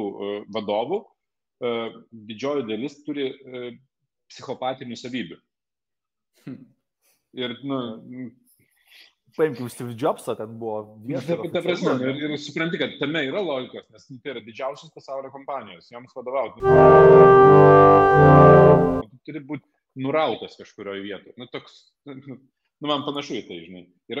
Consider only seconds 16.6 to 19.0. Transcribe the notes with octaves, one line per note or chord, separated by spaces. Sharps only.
F2 C3 D#3 G4
G2 D3
F2 D3